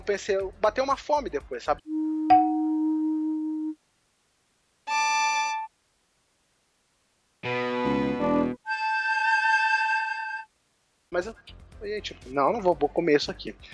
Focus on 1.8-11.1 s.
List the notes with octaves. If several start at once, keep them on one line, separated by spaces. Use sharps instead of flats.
D#4
F#5
A5 D6
B2 B4
C#2
E1 D4
A5 G6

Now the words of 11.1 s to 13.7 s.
Mas eu olhei, tipo, não, não vou, vou comer isso aqui.